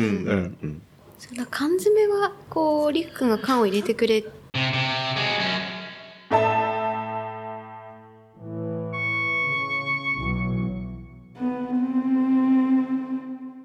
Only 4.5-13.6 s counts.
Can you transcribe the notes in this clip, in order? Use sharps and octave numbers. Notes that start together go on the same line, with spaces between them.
C3
C3
G#3 F#4
F#2 C#4
A2 A3 E5 A5
A2 E3
C#6
C#3
B1 E3 F#3
B3
C4